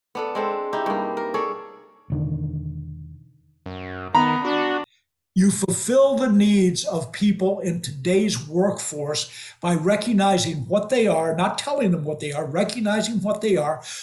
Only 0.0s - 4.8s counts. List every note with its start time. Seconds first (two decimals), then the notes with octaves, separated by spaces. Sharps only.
0.15 B3 D4 A4
0.35 G#3 C4 A4
0.73 D#4 E4 G4
0.86 G2 A#3
1.17 A#4
1.34 G#4 A4 C#5 D5
2.10 E1 D3 D#3
3.66 F#2
4.15 D#3 B3 A#5 B5
4.45 D4 F#4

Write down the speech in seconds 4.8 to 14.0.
You fulfill the needs of people in today's workforce by recognizing what they are, not telling them what they are, recognizing what they are,